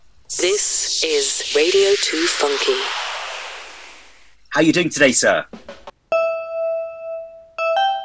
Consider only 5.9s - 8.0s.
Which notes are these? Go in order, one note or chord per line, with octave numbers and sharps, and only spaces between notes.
E5
E5
G5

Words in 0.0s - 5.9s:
This is Radio 2 Funky. How you doing today, sir?